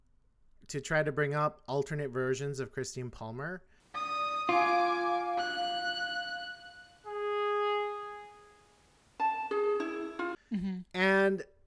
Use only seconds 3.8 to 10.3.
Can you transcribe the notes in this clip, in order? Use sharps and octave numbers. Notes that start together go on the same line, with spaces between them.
D5 D#6
F4 F5 G#5 D6
F#6
G#4
A5
G#4
E4
F4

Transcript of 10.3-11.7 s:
mm-hmm. and